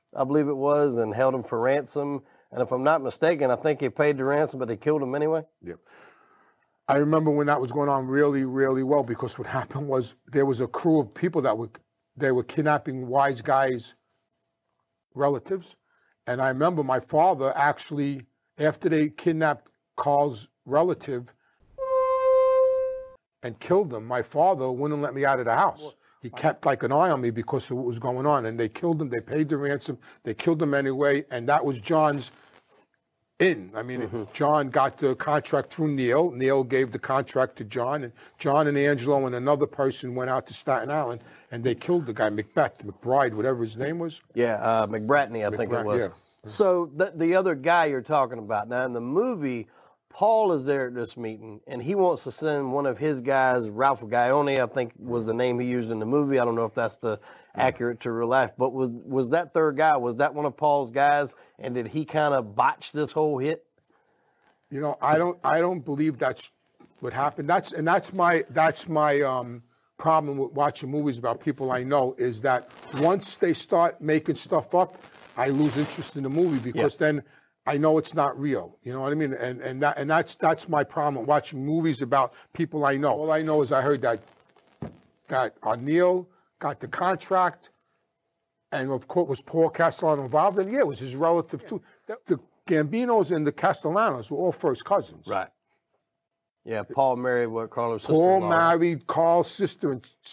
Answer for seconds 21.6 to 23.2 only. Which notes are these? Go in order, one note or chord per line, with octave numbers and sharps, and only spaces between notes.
C5